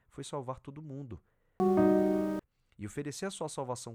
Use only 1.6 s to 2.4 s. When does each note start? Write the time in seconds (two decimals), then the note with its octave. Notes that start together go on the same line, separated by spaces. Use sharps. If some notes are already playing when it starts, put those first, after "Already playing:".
Already playing: G3 F#4
1.77 D#4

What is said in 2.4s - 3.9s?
e oferecer a sua salvação